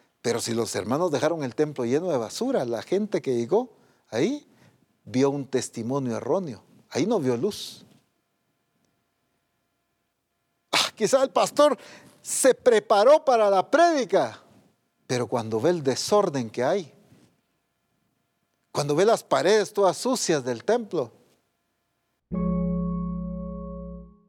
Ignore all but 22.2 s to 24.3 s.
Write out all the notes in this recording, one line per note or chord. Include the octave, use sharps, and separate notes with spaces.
A#1 F3 G#3 G#4 C#5 C#6